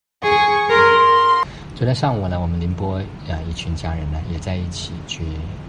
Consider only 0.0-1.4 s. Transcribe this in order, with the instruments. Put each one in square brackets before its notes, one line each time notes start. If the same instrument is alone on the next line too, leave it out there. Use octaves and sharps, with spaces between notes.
[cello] G#4 [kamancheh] C#6
[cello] A#4 [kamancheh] C6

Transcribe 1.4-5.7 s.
昨天上午呢，我们宁波啊一群家人呢也在一起去